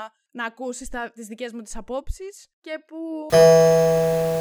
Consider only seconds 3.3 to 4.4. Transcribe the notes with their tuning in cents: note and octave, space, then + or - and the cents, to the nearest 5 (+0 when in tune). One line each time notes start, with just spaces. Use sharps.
E3 -15